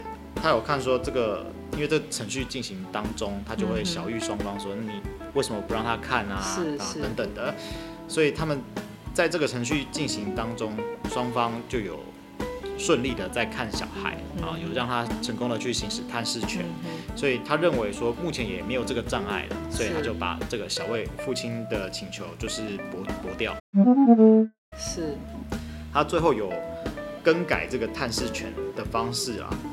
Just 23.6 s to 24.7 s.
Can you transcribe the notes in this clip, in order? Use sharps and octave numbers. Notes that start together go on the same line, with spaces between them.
G3
B3
C#4
A#3
A3